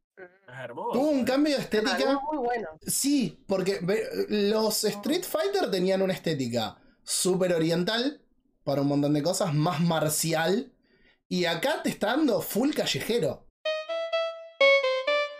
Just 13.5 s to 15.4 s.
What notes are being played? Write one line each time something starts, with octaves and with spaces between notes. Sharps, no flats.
D#5
E5
E5
C#5
C5
D5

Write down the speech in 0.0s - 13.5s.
Es hermoso. Tuvo un ¿eh? cambio de estética. es muy bueno. Sí, porque los Street Fighter tenían una estética súper oriental para un montón de cosas, más marcial. Y acá te está dando full callejero.